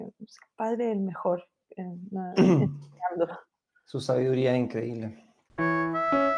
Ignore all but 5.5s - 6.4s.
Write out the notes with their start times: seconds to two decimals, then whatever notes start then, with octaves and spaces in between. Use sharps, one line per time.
5.58 E3 C#5
5.95 E5
6.12 C#4